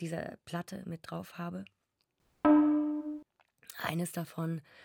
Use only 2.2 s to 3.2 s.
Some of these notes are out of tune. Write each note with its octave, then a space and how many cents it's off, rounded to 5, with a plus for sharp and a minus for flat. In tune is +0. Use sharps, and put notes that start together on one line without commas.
D4 +35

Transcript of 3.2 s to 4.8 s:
Eines davon